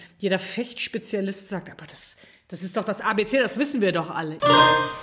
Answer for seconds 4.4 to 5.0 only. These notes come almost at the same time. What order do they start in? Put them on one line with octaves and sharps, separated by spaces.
D5 D4 A#4 C5 D#4